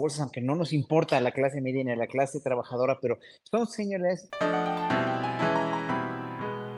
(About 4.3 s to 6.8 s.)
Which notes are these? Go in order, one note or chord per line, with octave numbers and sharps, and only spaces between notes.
D5
F3 A3 D4 D#5
F#5
G5
A5
B2 G3 C4 E4
G5
G#5
E3 G#3 C#4 E4 A5
A#5
A#5
B2 G3 C4 E4 B5
B2 G#3 B3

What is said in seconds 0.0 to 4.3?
bolsas, aunque no nos importa a la clase media ni a la clase trabajadora, pero son señales